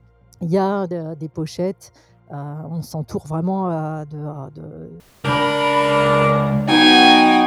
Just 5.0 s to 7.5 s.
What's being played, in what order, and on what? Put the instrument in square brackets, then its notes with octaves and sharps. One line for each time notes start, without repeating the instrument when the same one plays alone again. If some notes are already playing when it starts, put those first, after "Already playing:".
[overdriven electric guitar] C#2 B5 [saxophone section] D4 A#4
[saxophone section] F#3 D#4 [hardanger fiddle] B3 G#5 [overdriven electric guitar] G5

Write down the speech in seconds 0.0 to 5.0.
il y a des pochettes, on s'entoure vraiment de, de,